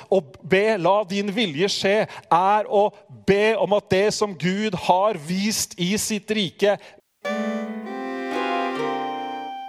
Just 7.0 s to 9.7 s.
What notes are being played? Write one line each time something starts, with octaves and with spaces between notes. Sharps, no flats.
G#3 A3 B3 D5
C4 F4 G4
D#4 F#4 B4 F5 G#5
D3 A#4 G5